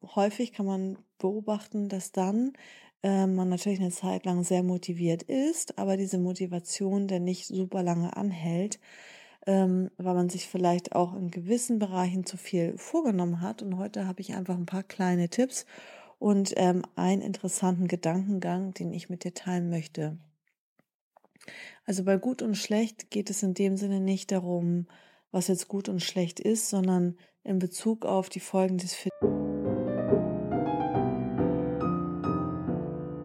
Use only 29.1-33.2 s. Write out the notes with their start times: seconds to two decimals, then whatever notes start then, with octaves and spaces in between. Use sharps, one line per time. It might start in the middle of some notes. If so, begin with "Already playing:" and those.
Already playing: D5
29.22 D2 D3 G#3 B3
29.65 B1 B2 G3 C5
29.76 C5
29.87 D5
29.98 D#5
30.08 D2 C3 F3 G#3 D#5
30.51 D2 C3 D#3 B3 F5
30.66 G#5
30.80 G5
30.94 C2 B2 G3 G5
31.38 D2 C3 F3 B3
31.81 F2 D3 F3 D#6
32.24 G1 F2 C3 D#3 D#6
32.67 D2 D3 F3 B3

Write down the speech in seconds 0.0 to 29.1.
häufig kann man beobachten, dass dann äh, man natürlich eine Zeit lang sehr motiviert ist, aber diese Motivation dann nicht super lange anhält, ähm, weil man sich vielleicht auch in gewissen Bereichen zu viel vorgenommen hat. Und heute habe ich einfach ein paar kleine Tipps und ähm, einen interessanten Gedankengang, den ich mit dir teilen möchte. Also bei gut und schlecht geht es in dem Sinne nicht darum, was jetzt gut und schlecht ist, sondern in Bezug auf die Folgen, die es für